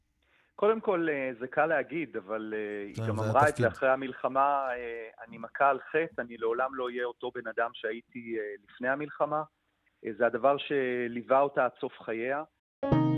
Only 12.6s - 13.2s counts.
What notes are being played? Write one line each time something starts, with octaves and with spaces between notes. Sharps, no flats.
C#4
C3 D#3 A#3 D#4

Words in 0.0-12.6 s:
קודם כל, אה, זה קל להגיד, אבל אה, היא גם אמרה את זה אחרי המלחמה, אה, אני מכה על חטא, אני לעולם לא אהיה אותו בן אדם שהייתי לפני המלחמה. זה הדבר שליווה אותה עד סוף חייה.